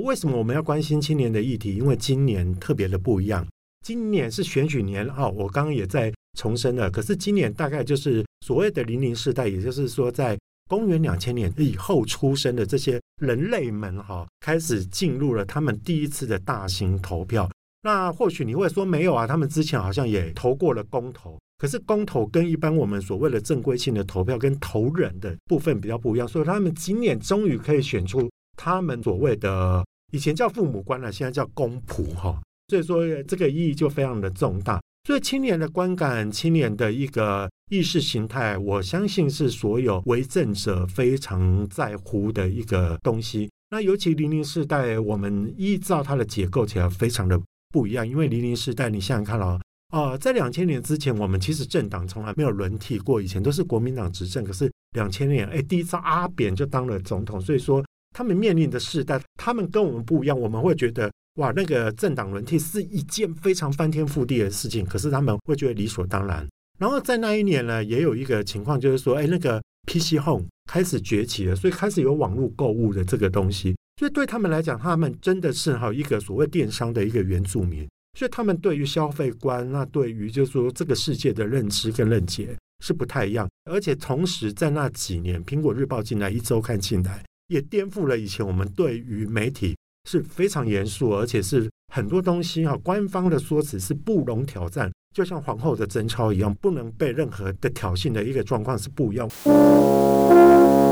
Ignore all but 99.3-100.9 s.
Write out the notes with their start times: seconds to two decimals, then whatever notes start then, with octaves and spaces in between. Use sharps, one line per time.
99.45 C#2 C#3 D4
100.27 F4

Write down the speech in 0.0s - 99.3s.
为什么我们要关心青年的议题？因为今年特别的不一样，今年是选举年啊。我刚刚也在重申了，可是今年大概就是所谓的零零世代，也就是说在公元两千年以后出生的这些人类们哈，开始进入了他们第一次的大型投票。那或许你会说没有啊，他们之前好像也投过了公投，可是公投跟一般我们所谓的正规性的投票跟投人的部分比较不一样，所以他们今年终于可以选出他们所谓的以前叫父母官了，现在叫公仆哈，所以说这个意义就非常的重大。所以青年的观感、青年的一个意识形态，我相信是所有为政者非常在乎的一个东西。那尤其零零世代，我们依照它的结构起来非常的。不一样，因为零零时代，你想想看了啊、呃，在两千年之前，我们其实政党从来没有轮替过，以前都是国民党执政。可是两千年，哎，第一次阿扁就当了总统，所以说他们面临的世代，他们跟我们不一样。我们会觉得哇，那个政党轮替是一件非常翻天覆地的事情，可是他们会觉得理所当然。然后在那一年呢，也有一个情况，就是说，哎，那个 PC Home 开始崛起了，所以开始有网络购物的这个东西。所以对他们来讲，他们真的是哈一个所谓电商的一个原住民，所以他们对于消费观，那对于就是说这个世界的认知跟认解是不太一样。而且同时在那几年，苹果日报进来，一周刊进来，也颠覆了以前我们对于媒体是非常严肃，而且是很多东西哈官方的说辞是不容挑战，就像皇后的贞操一样，不能被任何的挑衅的一个状况是不一样。